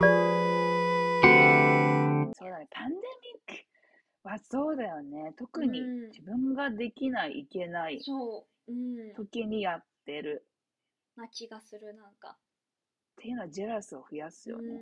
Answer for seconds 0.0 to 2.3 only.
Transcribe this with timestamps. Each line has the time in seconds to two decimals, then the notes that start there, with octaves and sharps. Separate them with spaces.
0.01 F3 G4 G#4 B4 D5
1.23 D3 A3 C4 F#4 G4 A4 F#5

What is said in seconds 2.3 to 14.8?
そうだね。パンデミックはそうだよね。特にうん自分ができない、いけない時にやってるな気がする、なんか。っていうのはジェラスを増やすよね。